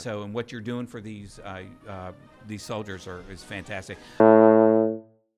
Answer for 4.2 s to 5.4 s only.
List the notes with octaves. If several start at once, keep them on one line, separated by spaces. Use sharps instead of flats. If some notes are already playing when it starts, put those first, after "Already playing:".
Already playing: A2